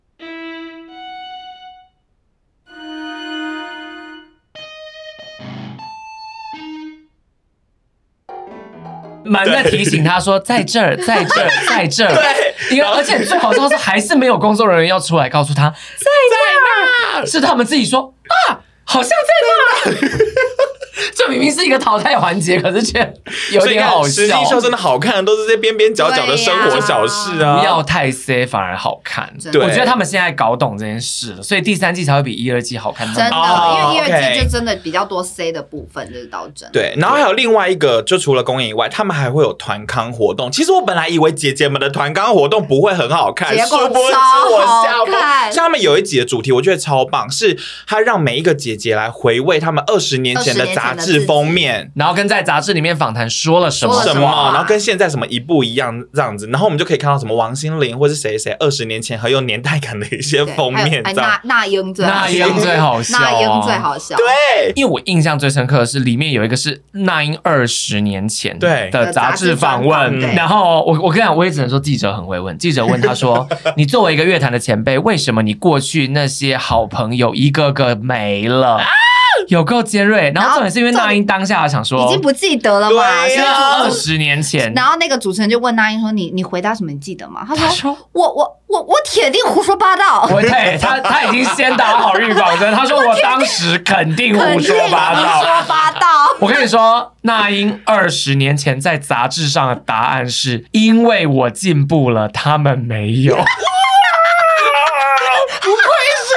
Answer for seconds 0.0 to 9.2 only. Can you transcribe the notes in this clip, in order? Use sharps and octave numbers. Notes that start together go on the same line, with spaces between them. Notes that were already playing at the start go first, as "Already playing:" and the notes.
E4
F#5
D#4 F4 F#6
D#5
D#5
G#2 C3
A5
D#4
F#4 G#4 A#4 D5 G5
G3 A3
E2
A#4 G5 G#5
D#4 G#4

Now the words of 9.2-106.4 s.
门门在提醒他说，在这儿，在这儿， 在这儿。对，因为而且最好笑是还是没有工作人员要出来告诉他，在那，是他们自己说啊，好像在那。这明明是一个淘汰环节，可是却有点好笑。实际上真的好看的都是这些边边角角的生活小事啊，不要太 C 反而好看。对，我觉得他们现在搞懂这件事了，所以第三季才会比一二季好看。真的，因为一二季就真的比较多 C 的部分，就是到真。对，然后还有另外一个，就除了公演以外，他们还会有团康活动。其实我本来以为姐姐们的团康活动不会很好看，结果超好看。像他们有一集的主题，我觉得超棒，是他让每一个姐姐来回味他们二十年前的杂志封面，然后跟在杂志里面访谈说了什么。什么，然后跟现在什么一不一样这样子，然后我们就可以看到什么王心凌或是谁谁二十年前很有年代感的一些封面。那那英最那英最好笑，那英最好笑。对，因为我印象最深刻的是里面有一个是那英二十年前对。的杂志访问，然后我我跟你讲，我也只能说记者很会问。记者问他说：“你作为一个乐坛的前辈，为什么你过去那些好朋友一个个没了？”有够尖锐，然后重点是因为那英当下想说，已经不记得了嘛，是二十年前。然后那个主持人就问那英说：“你你回答什么？你记得吗？”他说：“我我我我铁定胡说八道。”对，他他已经先打好预防针， 他说：“我当时肯定胡说八道。”胡说八道。我跟你说，那英二十年前在杂志上的答案是因为我进步了，他们没有。